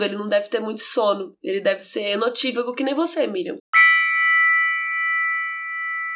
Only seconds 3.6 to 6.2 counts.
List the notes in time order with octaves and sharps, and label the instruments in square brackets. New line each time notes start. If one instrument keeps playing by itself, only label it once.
[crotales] E6 B6 C#7 D7